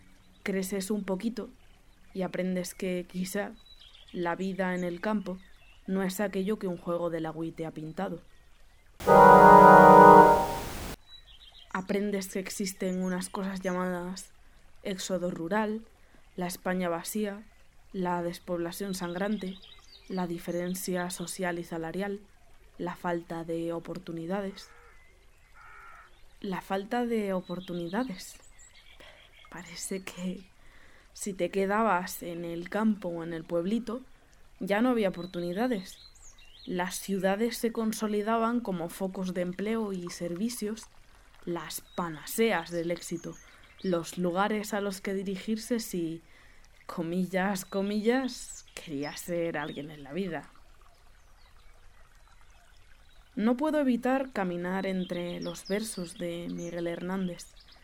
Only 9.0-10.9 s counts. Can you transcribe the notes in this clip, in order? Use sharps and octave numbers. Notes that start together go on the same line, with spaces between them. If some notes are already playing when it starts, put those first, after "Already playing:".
D#3 F#3 G3 G#4 A#4 B4